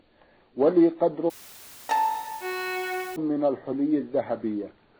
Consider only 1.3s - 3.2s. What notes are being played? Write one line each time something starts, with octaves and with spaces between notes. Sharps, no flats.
A5 A#5
F#4